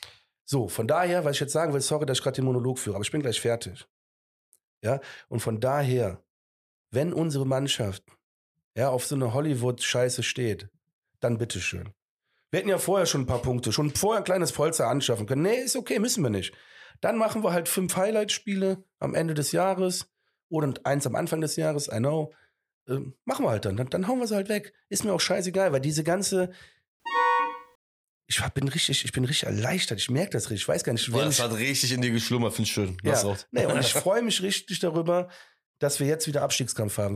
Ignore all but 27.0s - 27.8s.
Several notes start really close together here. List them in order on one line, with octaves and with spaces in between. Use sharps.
A#5 C#6 B4